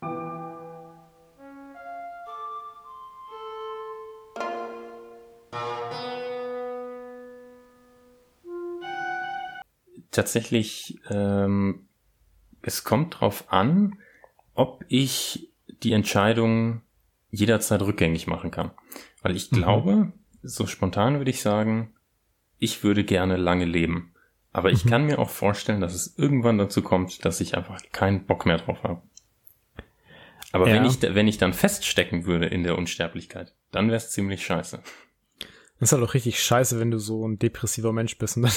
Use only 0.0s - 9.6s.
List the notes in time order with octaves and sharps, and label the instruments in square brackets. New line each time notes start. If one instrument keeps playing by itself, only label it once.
[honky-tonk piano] E3 G5 D6
[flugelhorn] C#4
F5
[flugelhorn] A4 [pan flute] D6
[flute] C6
[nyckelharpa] A4
[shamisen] A#3 F4
[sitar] A#2
B3
[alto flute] F4
[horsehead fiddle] F#5 [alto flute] G5